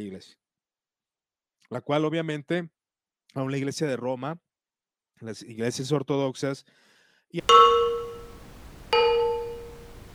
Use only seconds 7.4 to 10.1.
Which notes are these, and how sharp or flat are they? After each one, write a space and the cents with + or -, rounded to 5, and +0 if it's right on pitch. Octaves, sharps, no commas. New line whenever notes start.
A#4 +10 C#6 +0 E6 +0
A#4 +15 A5 +0